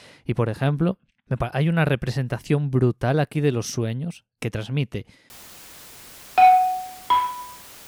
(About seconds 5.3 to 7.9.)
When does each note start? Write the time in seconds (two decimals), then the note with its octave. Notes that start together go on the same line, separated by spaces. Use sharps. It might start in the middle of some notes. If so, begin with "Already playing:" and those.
6.38 F#5
7.10 B5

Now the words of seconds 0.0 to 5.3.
Y por ejemplo, hay una representación brutal aquí de los sueños que transmite